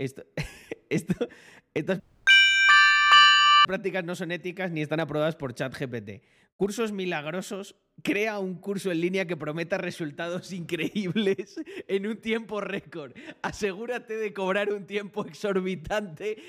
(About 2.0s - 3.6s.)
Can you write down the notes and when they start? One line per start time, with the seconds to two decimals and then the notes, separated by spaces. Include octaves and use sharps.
2.27 G6 D7 F#7
2.69 D6 A6 D7 F#7
3.12 D6 A6 D7 F#7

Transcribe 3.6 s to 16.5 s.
prácticas no son éticas ni están aprobadas por ChatGPT. Cursos milagrosos. Crea un curso en línea que prometa resultados increíbles en un tiempo récord. Asegúrate de cobrar un tiempo exorbitante